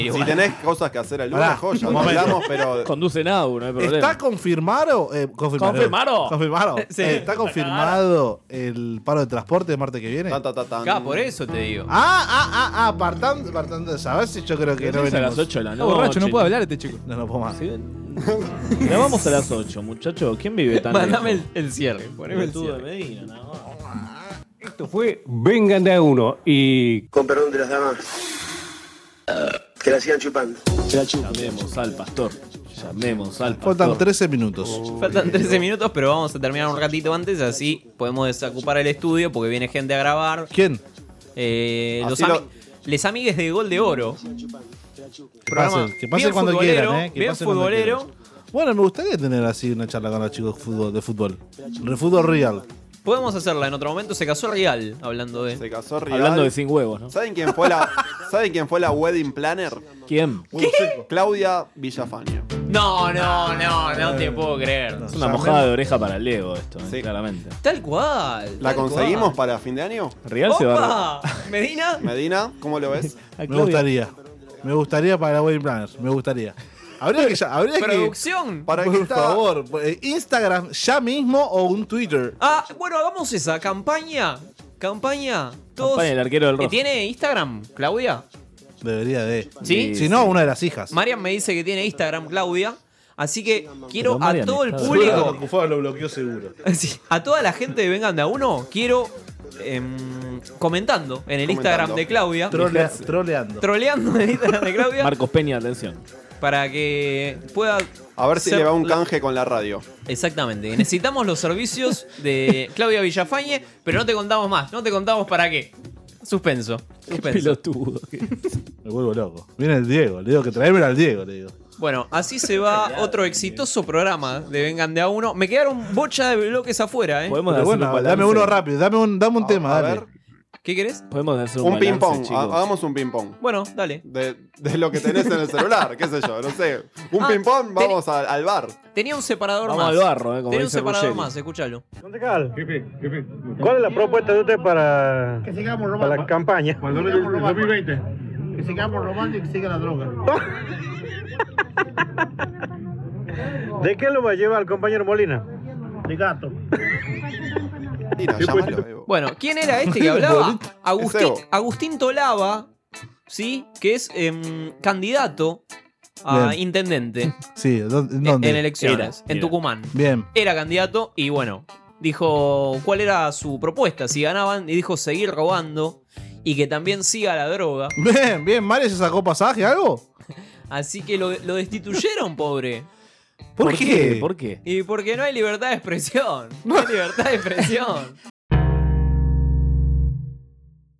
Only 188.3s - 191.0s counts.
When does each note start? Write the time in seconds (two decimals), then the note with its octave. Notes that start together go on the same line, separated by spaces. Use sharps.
188.51 C2 D#3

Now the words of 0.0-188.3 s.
Si igual. tenés cosas que hacer el lunes, Pará, joya, un lo momento. hablamos, pero. Conduce Nau, no hay problema. ¿Está confirmado? Eh, confirmado. ¿Confirmado? Confirmado. Sí. Eh, ¿Está confirmado el paro de transporte de martes que viene? Tan, tan, tan, tan. Acá, por eso te digo. Ah, ah, ah, ah, apartando, apartando de si yo creo que no Venís a venimos. las 8 de la Está noche. borracho, no puede hablar este chico. No, no puedo más. Sí. Grabamos a las 8, muchacho. ¿Quién vive tan Mandame el, lejos? el cierre. Poneme el Tú de cierre. Medina, nada más. Esto fue Vengan de a uno y Con perdón de las damas. Que la sigan chupando. Llamemos al pastor. Llamemos al pastor. Faltan 13 minutos. Faltan 13 minutos, pero vamos a terminar un ratito antes, así podemos desocupar el estudio porque viene gente a grabar. ¿Quién? Eh, los lo- ami- les amigues de Gol de Oro. Que Programa pase, que pase bien cuando futbolero, quieran, ¿eh? Que bien pase cuando futbolero. quieran. Bueno, me gustaría tener así una charla con los chicos de fútbol. De fútbol, de fútbol real. Podemos hacerla en otro momento. Se casó Real, hablando de. Se casó Real. Hablando de sin huevos, ¿no? ¿Saben quién fue la, ¿saben quién fue la wedding planner? ¿Quién? Claudia Villafañe. No, no, no, no te puedo creer. Es una mojada de oreja para el Lego esto, eh, claramente. Tal cual. ¿La tal conseguimos cual. para fin de año? Real se va ¡Opa! ¿Medina? Medina, ¿cómo lo ves? Me gustaría. Me gustaría para la Wedding Planner. Me gustaría. Habría que. ya- Habría que Producción. Para por que está- favor, eh, Instagram ya mismo o un Twitter. Ah, bueno, hagamos esa campaña. Campaña. Todos. Campaña del arquero del ¿Eh, rojo. ¿Tiene Instagram, Claudia? Debería de. ¿Sí? Si no, una de las hijas. Marian me dice que tiene Instagram, Claudia. Así que quiero a todo el público. Lo bloqueó seguro. A toda la gente de Vengan de a uno, quiero em, comentando en el Comentando. Instagram de Claudia. Trolea- troleando. Troleando en el Instagram de Claudia. Marcos Peña, atención. Para que pueda. A ver si le va un la- canje con la radio. Exactamente. Necesitamos los servicios de Claudia Villafañe, pero no te contamos más. No te contamos para qué. Suspenso. Suspenso. Pelotudo. Me vuelvo loco. Viene el Diego. Le digo que traérmelo al Diego, le digo. Bueno, así se va otro exitoso programa de Vengan de a uno. Me quedaron bocha de bloques afuera, ¿eh? Pero bueno, dame uno rápido. Dame un, dame un tema, a dale. ver. ¿Qué querés? Podemos hacer Un ping-pong. ha- Hagamos un ping-pong. Bueno, dale. De, de lo que tenés en el celular, qué sé yo, no sé. Un Ah, ping-pong, vamos al, al bar. Tenía un separador Vamos más. al barro, eh, como Tenía un separador Ruggeri. más, escúchalo. Concejal, ¿cuál es la propuesta de usted para, Que sigamos para la campaña? Que sigamos robando. Que sigamos robando y que siga la droga. ¿De qué lo va a llevar el compañero Molina? De gato. Bueno, ¿quién era este que hablaba? Agustín, Tolava, ¿sí? Que es em, candidato a Bien. intendente Sí, ¿dónde? en, dónde? en elecciones, Era, en era. Tucumán. Bien. Era candidato y bueno, dijo cuál era su propuesta, si ganaban, y dijo seguir robando y que también siga la droga. Bien, bien. ¿Mario se sacó pasaje, algo? Así que lo, lo destituyeron, pobre. ¿Por, qué? ¿Por qué? Y porque no hay libertad de expresión. No hay libertad de expresión.